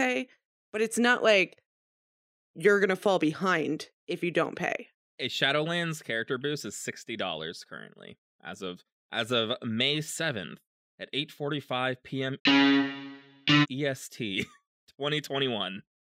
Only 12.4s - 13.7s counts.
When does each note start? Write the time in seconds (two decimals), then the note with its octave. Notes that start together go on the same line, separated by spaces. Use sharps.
12.47 C#3
13.49 D3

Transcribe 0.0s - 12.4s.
pay, but it's not like you're going to fall behind if you don't pay. A Shadowlands character boost is sixty dollars currently, as of as of May seventh at eight forty five p.m.